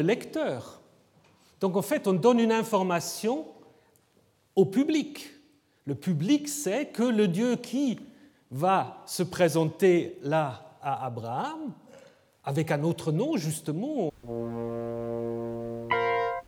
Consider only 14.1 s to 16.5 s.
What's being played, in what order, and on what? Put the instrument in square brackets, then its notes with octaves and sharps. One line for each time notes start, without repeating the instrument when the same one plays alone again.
[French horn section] A#2
[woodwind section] A#4 [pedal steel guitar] C5 F5 B5